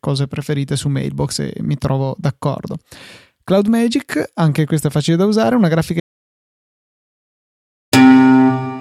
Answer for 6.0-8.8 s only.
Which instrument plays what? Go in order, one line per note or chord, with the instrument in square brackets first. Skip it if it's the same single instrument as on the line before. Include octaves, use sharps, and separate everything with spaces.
[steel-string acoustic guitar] C3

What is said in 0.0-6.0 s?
cose preferite su Mailbox, e mi trovo d'accordo. Cloud Magic, anche questa è facile da usare, una grafica